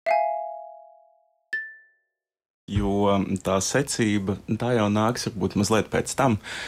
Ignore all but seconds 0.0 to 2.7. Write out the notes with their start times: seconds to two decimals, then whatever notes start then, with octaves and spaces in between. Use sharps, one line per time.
0.06 E5 F5 G#5
1.53 A6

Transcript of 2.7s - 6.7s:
jo tā secība tā jau nāks varbūt mazliet pēc tam.